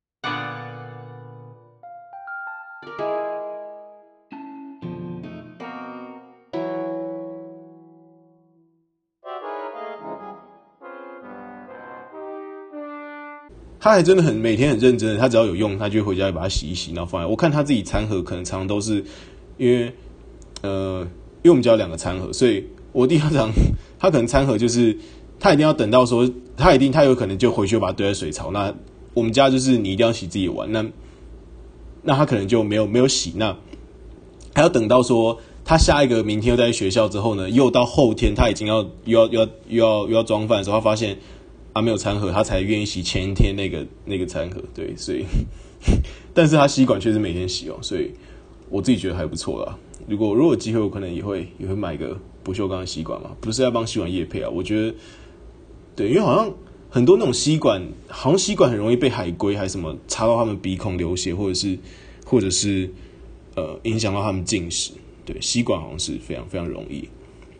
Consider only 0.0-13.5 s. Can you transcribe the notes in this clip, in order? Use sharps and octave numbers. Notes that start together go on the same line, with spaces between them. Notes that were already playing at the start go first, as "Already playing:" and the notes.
A#2 D3 B3 D5 F#5
F5
G5
F6
A5
A#4 D5
G#3 E4 G#4
C#4 E4 A5
F2 B2 D3 F3
A3 D#4
B2 A#3 C4 F#4 A#4
E3 F#3 E4
F#4 G4 C5 D5 E5
D#4 E4 G#4 A#4 B4 C#5
A3 A#3 G#4 D#5 F5
F2 C#3 E3 G#3 D#4
G3 G#4
E2
C4 C#4 F4 G#4 B4 C5
B1 G2 B3
C#2 G#2 B2 C5
D#4 G4
D4